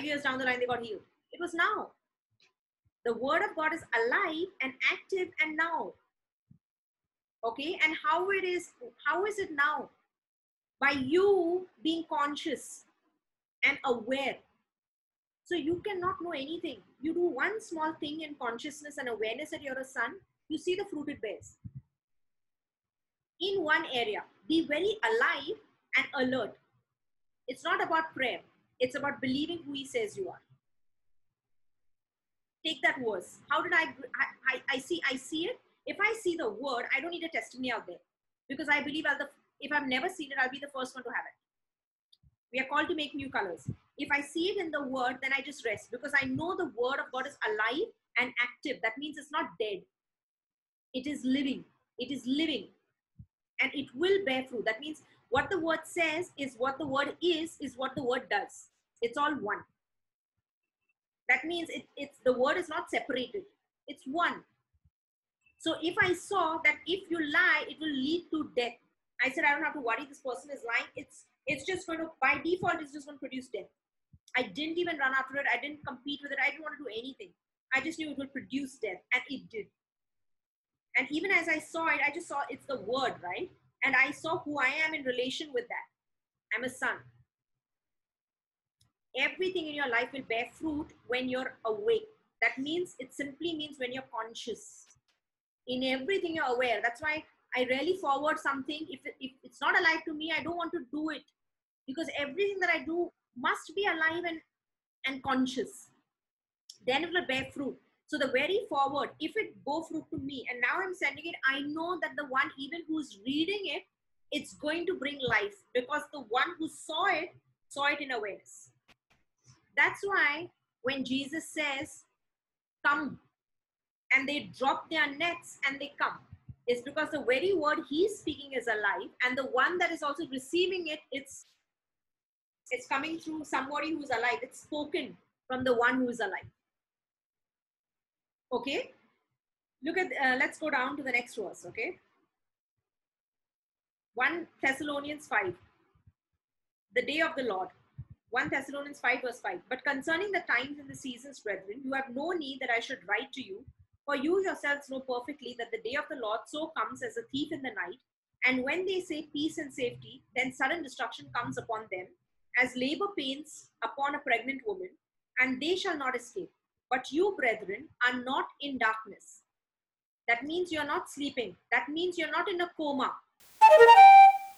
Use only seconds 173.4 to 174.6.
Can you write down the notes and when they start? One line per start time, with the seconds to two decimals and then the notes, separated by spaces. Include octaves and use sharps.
173.62 A5
173.70 D#5
173.79 A#4
173.87 A#5
173.96 G5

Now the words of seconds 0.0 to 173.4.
years down the line they got healed. It was now. The word of God is alive and active and now. Okay, and how it is, how is it now? By you being conscious and aware so you cannot know anything. You do one small thing in consciousness and awareness that you're a son, you see the fruit it bears. In one area, be very alive and alert. It's not about prayer, it's about believing who he says you are. Take that verse. How did I, I, I see, I see it. If I see the word, I don't need a testimony out there because I believe I'll the, if I've never seen it, I'll be the first one to have it. We are called to make new colors. If I see it in the word, then I just rest because I know the word of God is alive and active. That means it's not dead. It is living. It is living. And it will bear fruit. That means what the word says is what the word is, is what the word does. It's all one. That means it, it's the word is not separated. It's one. So if I saw that if you lie, it will lead to death. I said, I don't have to worry. This person is lying. It's it's just going to by default it's just going to produce death i didn't even run after it i didn't compete with it i didn't want to do anything i just knew it would produce death and it did and even as i saw it i just saw it's the word right? And i saw who i am in relation with that. I'm a son. Everything in your life will bear fruit when you're awake. That means it simply means when you're conscious. In everything you're aware. That's why I rarely forward something. If, if it's not alive to me, I don't want to do it. Because everything that I do must be alive and, and conscious. Then it will bear fruit. So the very forward, if it go fruit to me and now I'm sending it, I know that the one even who's reading it, it's going to bring life because the one who saw it, saw it in awareness. That's why when Jesus says, come, and they drop their nets and they come is because the very word he's speaking is alive and the one that is also receiving it it's it's coming through somebody who's alive it's spoken from the one who is alive okay look at uh, let's go down to the next verse okay 1 thessalonians 5 the day of the lord 1 thessalonians 5 verse 5 but concerning the times and the seasons brethren you have no need that i should write to you for you yourselves know perfectly that the day of the Lord so comes as a thief in the night. And when they say peace and safety, then sudden destruction comes upon them, as labor pains upon a pregnant woman, and they shall not escape. But you, brethren, are not in darkness, That means you're not sleeping. That means you're not in a coma.